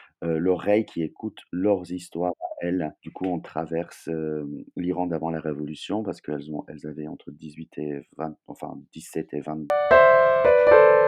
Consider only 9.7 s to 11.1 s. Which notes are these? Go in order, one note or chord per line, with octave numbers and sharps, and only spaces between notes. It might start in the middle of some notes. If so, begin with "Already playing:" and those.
Already playing: D5 F#5
C5 E5
B4 D5
D5
A4 C5